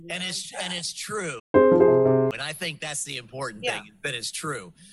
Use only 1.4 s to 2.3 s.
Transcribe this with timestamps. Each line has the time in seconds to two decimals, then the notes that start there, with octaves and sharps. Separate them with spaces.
1.54 C4 G#4 C5
1.71 F3
1.80 G#4 C5
1.88 C3
2.05 C3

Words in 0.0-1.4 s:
and it's and it's true,